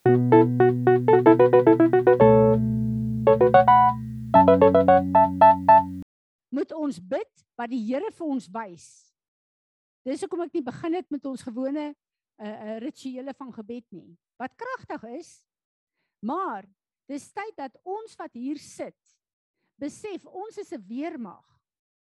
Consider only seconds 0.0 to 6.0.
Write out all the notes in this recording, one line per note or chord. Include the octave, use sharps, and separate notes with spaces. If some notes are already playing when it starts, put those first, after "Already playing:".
B2 B3 F#4
E4 A4
F#4
F#4
A4
F#4
E4 A4
F#4 B4
F#4 B4
E4 A4
E4
F#4
F#4 B4
C#2 B2 A3 A4 C#5
A4 C#5
F#4 B4
C#5 F#5
F#5 B5
F#2 F#3 C#4 E5 A5
B4 E5
A4 C#5
B4 E5
C#5 F#5
E5 A5
E5 A5
E5 A5